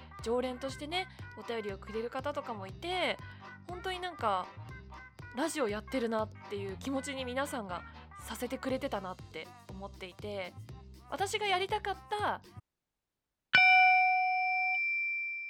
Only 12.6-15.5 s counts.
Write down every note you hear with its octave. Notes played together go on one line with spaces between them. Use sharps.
F#5 F#6 D7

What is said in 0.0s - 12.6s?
常連としてねお便りをくれる方とかもいて本当になんかラジオやってるなっていう気持ちに皆さんがさせてくれてたなって思っていて。私がやりたかった